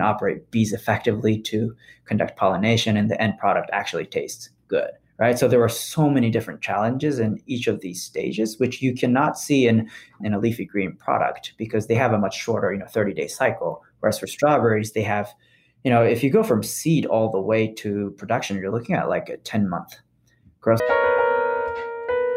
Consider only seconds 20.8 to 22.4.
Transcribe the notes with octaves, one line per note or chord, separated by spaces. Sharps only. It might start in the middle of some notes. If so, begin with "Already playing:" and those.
Already playing: B4 D#5
A#4 C#5
B4
A#4
B4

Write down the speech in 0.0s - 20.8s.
operate bees effectively to conduct pollination and the end product actually tastes good right? So there are so many different challenges in each of these stages which you cannot see in in a leafy green product because they have a much shorter you know 30 day cycle. Whereas for strawberries they have you know if you go from seed all the way to production you're looking at like a 10 month growth